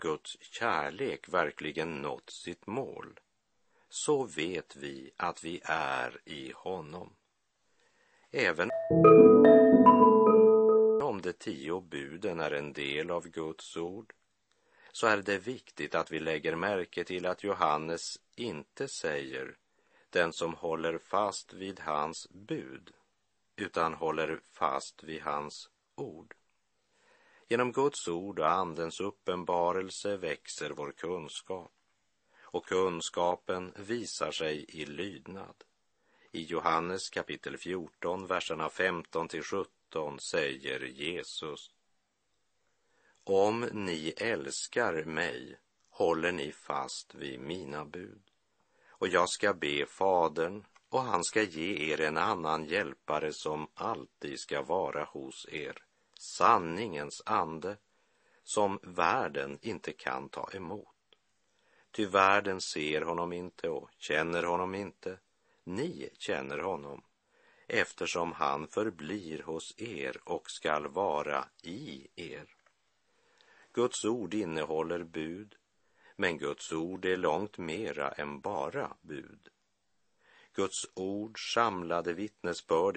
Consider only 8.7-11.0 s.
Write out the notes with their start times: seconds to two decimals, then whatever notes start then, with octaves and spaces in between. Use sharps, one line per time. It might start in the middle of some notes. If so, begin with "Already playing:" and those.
Already playing: E5
8.90 E3
9.04 A4
9.18 B3
9.35 D4
9.45 C4 E5
9.72 B3
9.86 B5
10.00 A3
10.27 A3 A4
10.69 A4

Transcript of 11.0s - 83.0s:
om de tio buden är en del av Guds ord så är det viktigt att vi lägger märke till att Johannes inte säger den som håller fast vid hans bud utan håller fast vid hans ord. Genom Guds ord och Andens uppenbarelse växer vår kunskap och kunskapen visar sig i lydnad. I Johannes kapitel 14, verserna 15 till 17 säger Jesus Om ni älskar mig håller ni fast vid mina bud och jag ska be Fadern och han ska ge er en annan hjälpare som alltid ska vara hos er, sanningens ande, som världen inte kan ta emot. Ty världen ser honom inte och känner honom inte. Ni känner honom, eftersom han förblir hos er och skall vara i er. Guds ord innehåller bud, men Guds ord är långt mera än bara bud. Guds ord samlade vittnesbörd